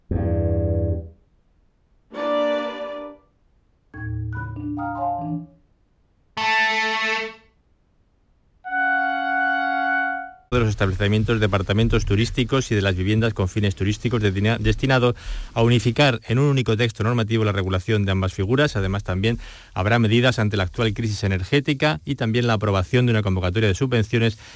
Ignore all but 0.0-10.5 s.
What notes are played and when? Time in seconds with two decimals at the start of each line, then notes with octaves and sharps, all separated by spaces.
0.11 E2 G2
2.12 A#3 D4 G4 B4 D5
3.94 D#2 A2 G#6
4.33 C#3 B5 F#6
4.56 D4
4.77 F5 G5 A#5 D#6 F6
4.95 C#5 F5 G#5 A5 C6
5.18 E3 D4
6.37 A3
8.68 C#4 F5 F#5